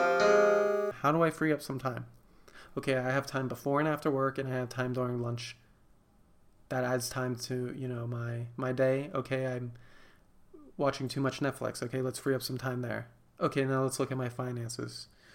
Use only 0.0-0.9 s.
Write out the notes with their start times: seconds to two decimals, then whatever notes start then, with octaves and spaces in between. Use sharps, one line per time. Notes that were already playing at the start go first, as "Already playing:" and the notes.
Already playing: F3 C4 G4
0.20 G#3